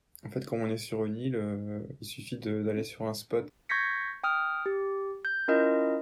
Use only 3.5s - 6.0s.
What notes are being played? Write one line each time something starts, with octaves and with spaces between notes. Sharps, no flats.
C#6 G6 G#6 A#6 B6 C#7
G5 D#6 F6
G4
G6
C#4 E4 F4 A#4 D#5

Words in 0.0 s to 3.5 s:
En fait, quand on est sur une île, euh, il suffit d'aller sur un spot